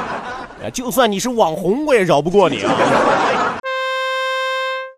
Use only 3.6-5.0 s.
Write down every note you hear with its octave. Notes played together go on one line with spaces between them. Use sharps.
C5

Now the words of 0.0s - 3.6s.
就算你是网红，我也饶不过你啊！